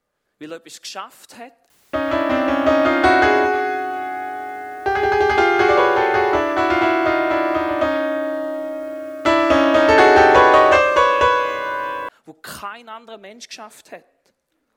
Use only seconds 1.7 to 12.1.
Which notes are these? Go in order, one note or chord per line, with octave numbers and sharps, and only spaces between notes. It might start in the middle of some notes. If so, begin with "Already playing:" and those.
C#4 D#4
D4 E4
C4 D4
C#4
C#4 D#4
D#4 F4
E4 F#4
F#4 G#4
G4
G#4
G4
G#4
G4
G#4
F4 G4
F#4 G#4
D5
B4 C#5
G4 A4
F#4 G#4
D4 E4
E4 F#4
F4
E4 F#4
D#4 F4
D4 E4
D#4
D4
C#4 D#4
D4 E4
C#4 D#4
C#4 D#4
A4
F#4 G#4
G4 A4
B4 C#5
C#5 D#5
C5 D5
B4 C#5
B4 C#5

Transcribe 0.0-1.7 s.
Weil er etwas geschafft hat,